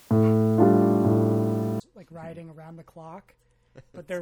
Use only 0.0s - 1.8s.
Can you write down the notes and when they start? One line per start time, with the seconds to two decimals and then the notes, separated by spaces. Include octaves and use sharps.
0.11 A2
0.58 G3 D4 F4
1.05 A2